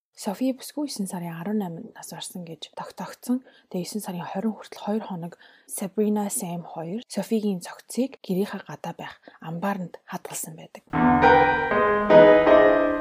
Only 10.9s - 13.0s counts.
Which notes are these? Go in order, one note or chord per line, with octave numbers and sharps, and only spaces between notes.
E2 D3
A#4 B4 G5
G#3
E3 B3 D#4 G#4 B4 D#5
D4 E4 G#4 C5 D#5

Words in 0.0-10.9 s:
Софи бүсгүй 9 сарын 18-нд нас орсон гэж тогтоогдсон. Тэгээ 9 сарын 20 хүртэл 2 хоног Sabrina Sam 2 Софигийн цогцыг гэрийнхаа гадаа байх амбаарнд хадгалсан байдаг.